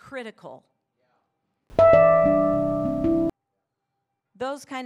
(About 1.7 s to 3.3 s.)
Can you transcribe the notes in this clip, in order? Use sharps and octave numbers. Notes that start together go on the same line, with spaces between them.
E5
E3 D5
G3 D4
C3
A3 C4
E4
E3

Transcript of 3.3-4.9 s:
Those kind